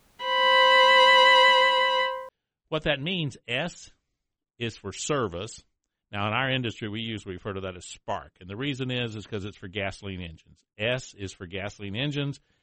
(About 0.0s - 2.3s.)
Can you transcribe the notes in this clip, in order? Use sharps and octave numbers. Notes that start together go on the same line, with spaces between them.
C5 B5